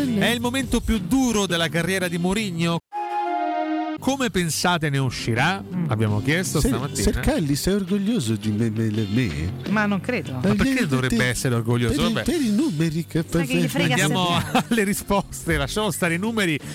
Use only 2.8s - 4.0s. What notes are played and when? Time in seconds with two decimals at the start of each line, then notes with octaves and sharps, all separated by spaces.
2.93 F4 G#5
3.09 G#5
3.25 D#4 F5